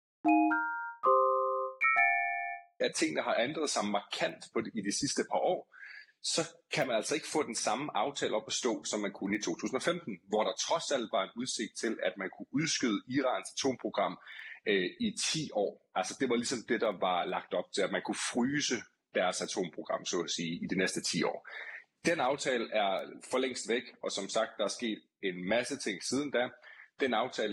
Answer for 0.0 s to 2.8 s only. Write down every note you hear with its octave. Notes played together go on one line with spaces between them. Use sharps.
D#4 F5 G#5 D#7
A#5 F6 G6
G4 C5 C6 D6 D#6
E6 A#6 C#7 D7
F5 G5 A6 C#7 D7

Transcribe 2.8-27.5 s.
at tingene har ændret sig markant på det, i de sidste par år, så kan man altså ikke få den samme aftale op at stå, som man kunne i 2015, hvor der trods alt var en udsigt til, at man kunne udskyde Irans atomprogram øh, i 10 år. Altså det var ligesom det, der var lagt op til, at man kunne fryse deres atomprogram, så at sige, i de næste 10 år. Den aftale er for længst væk, og som sagt, der er sket en masse ting siden da. Den aftale,